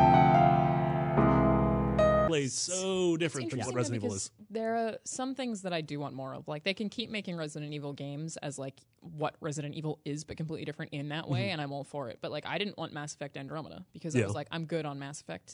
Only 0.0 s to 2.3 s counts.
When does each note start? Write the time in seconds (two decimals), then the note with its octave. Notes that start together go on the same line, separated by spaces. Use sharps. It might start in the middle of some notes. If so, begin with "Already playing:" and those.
Already playing: D2 C3 F3 G5 A5
0.14 F#5
0.34 F5
1.17 C2 C3 E3 G#3
1.99 D#5